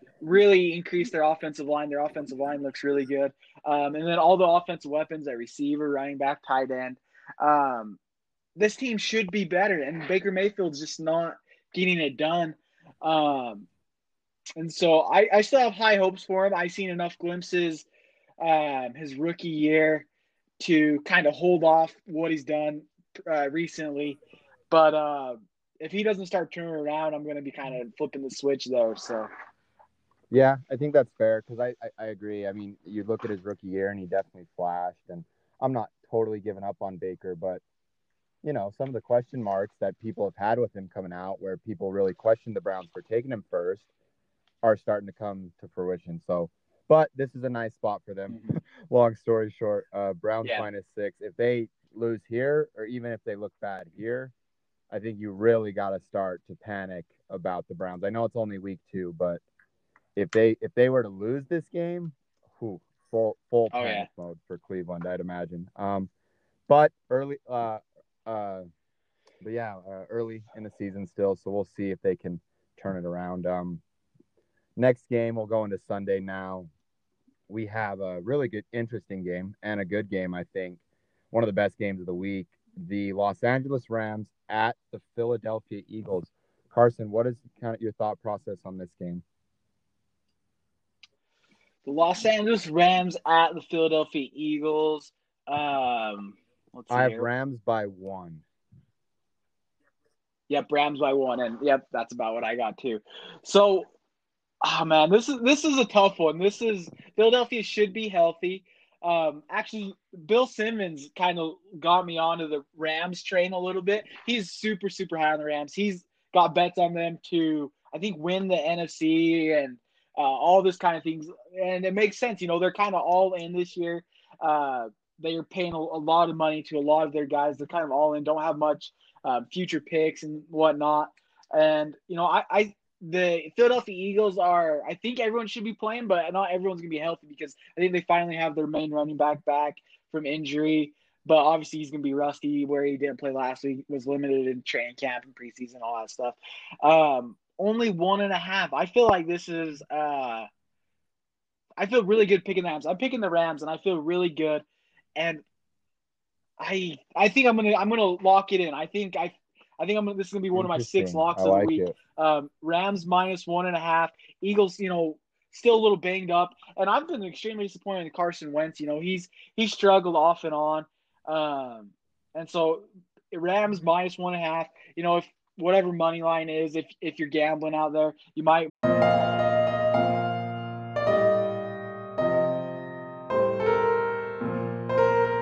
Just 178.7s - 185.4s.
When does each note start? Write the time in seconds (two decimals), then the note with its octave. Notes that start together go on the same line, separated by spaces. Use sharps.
178.83 A#2 F3 D#5
179.02 F5
179.20 F5
179.39 D#5
179.67 D#5
179.94 A#2 F3 F5
180.96 D5
181.06 A2 G3 D#5
182.18 C3 F3 D#5
183.30 A2 G3 C5
183.60 A4
183.66 A#4
184.41 A#2 F3
184.89 C5
184.98 A#4
185.25 A#4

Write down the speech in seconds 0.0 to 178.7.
really increase their offensive line. Their offensive line looks really good. Um, and then all the offensive weapons at receiver, running back, tight end. Um, this team should be better, and Baker Mayfield's just not getting it done. Um, and so I, I still have high hopes for him. I've seen enough glimpses um, his rookie year to kind of hold off what he's done uh, recently. But uh, if he doesn't start turning around, I'm going to be kind of flipping the switch there. So yeah, I think that's fair because I, I, I agree. I mean, you look at his rookie year and he definitely flashed, and I'm not totally giving up on Baker, but you know, some of the question marks that people have had with him coming out, where people really questioned the Browns for taking him first, are starting to come to fruition. So, but this is a nice spot for them. Mm-hmm. Long story short, uh, Browns yeah. minus six. If they lose here, or even if they look bad here, I think you really got to start to panic about the Browns. I know it's only week two, but if they if they were to lose this game, whew, full full oh, panic yeah. mode for Cleveland, I'd imagine. Um, but early, uh, uh, but yeah, uh, early in the season still, so we'll see if they can turn it around. Um, next game we'll go into Sunday now. We have a really good, interesting game and a good game. I think one of the best games of the week. The Los Angeles Rams at the Philadelphia Eagles. Carson, what is kind of your thought process on this game? the Los Angeles Rams at the Philadelphia Eagles. Um, I have here. Rams by one. Yep, Rams by one, and yep, that's about what I got too. So, oh man, this is this is a tough one. This is Philadelphia should be healthy. Um, actually, Bill Simmons kind of got me onto the Rams train a little bit. He's super super high on the Rams. He's got bets on them to I think win the NFC and uh, all this kind of things, and it makes sense. You know, they're kind of all in this year. Uh, they are paying a, a, lot of money to a lot of their guys. They're kind of all in, don't have much uh, future picks and whatnot. And you know, I, I the Philadelphia Eagles are. I think everyone should be playing, but not everyone's gonna be healthy because I think they finally have their main running back back from injury. But obviously, he's going to be rusty where he didn't play last week, was limited in training camp and preseason, all that stuff. Um, only one and a half. I feel like this is. Uh, I feel really good picking the Rams. I'm picking the Rams, and I feel really good. And I I think I'm gonna I'm gonna lock it in. I think I I think I'm gonna, this is gonna be one of my six locks of the week. Um, Rams minus one and a half. Eagles, you know, still a little banged up, and I've been extremely disappointed in Carson Wentz. You know, he's he's struggled off and on, um, and so Rams minus one and a half. You know, if whatever money line is, if if you're gambling out there, you might